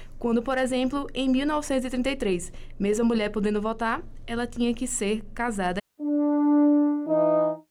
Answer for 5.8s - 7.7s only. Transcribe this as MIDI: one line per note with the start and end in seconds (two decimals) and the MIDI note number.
6.01 7.02 62
7.07 7.51 52
7.07 7.51 63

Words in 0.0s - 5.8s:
quando, por exemplo, em 1933, mesmo a mulher podendo votar, ela tinha que ser casada